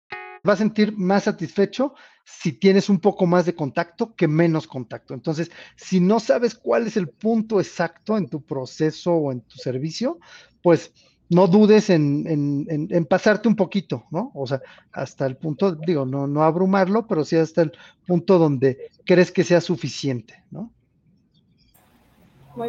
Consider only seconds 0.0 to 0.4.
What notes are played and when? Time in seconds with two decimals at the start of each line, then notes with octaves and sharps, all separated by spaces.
0.12 F#4 G#4